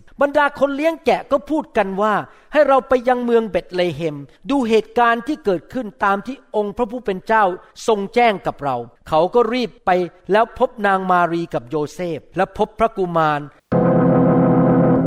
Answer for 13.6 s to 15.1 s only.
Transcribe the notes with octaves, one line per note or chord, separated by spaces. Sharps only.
C3 E3 F3 G#3 B3 C4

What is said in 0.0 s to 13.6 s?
บรรดาคนเลี้ยงแกะก็พูดกันว่าให้เราไปยังเมืองเบตเลเฮมดูเหตุการณ์ที่เกิดขึ้นตามที่องค์พระผู้เป็นเจ้าทรงแจ้งกับเราเขาก็รีบไปแล้วพบนางมารีกับโยเซฟ และพบพระกุมาร